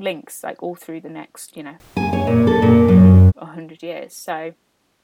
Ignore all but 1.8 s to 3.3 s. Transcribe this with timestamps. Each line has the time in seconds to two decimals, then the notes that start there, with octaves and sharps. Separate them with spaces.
1.97 G#5
2.13 C#5
2.27 A#2
2.47 A4
2.62 A#2
2.88 F#2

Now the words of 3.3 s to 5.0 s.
100 years. So